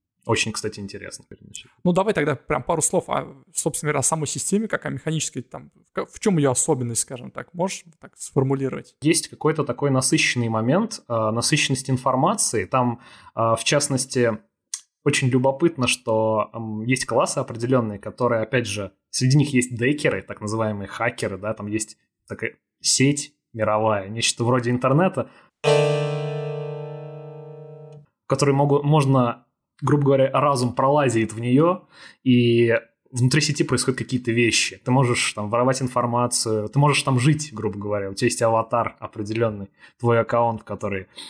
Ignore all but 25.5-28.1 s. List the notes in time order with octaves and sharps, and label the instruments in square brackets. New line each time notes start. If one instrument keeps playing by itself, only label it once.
[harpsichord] D3 D#3 A3 D4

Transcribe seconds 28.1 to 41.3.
в которой могут, можно грубо говоря, разум пролазит в нее, и внутри сети происходят какие-то вещи. Ты можешь там воровать информацию, ты можешь там жить, грубо говоря. У тебя есть аватар определенный, твой аккаунт, который